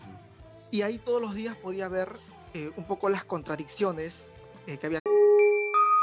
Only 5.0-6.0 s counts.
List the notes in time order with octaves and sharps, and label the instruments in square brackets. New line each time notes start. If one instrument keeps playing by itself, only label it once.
[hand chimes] G#4
D7
D#6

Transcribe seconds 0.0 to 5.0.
Y ahí todos los días podía ver eh, un poco las contradicciones eh, que había.